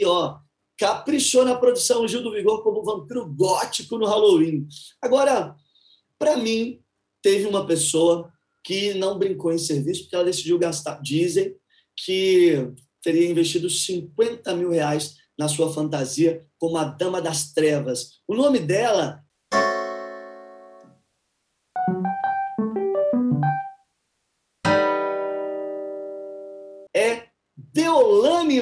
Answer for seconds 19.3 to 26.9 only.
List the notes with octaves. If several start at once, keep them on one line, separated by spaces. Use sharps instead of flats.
A3 C#4 F#4 A4 C5
F#5
F#3
G5
G5
A3
G4
D5
B3
D3
G5
G3 D#4 B4 D#5 F#5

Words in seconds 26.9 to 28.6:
é Deolane